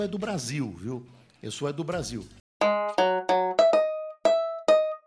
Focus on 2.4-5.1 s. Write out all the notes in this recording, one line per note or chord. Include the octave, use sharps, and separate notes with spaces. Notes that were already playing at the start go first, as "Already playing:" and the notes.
G#3
F#3
F#3
E5
D#5
E5
D#5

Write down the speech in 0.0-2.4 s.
é do Brasil, viu? Eu sou é do Brasil.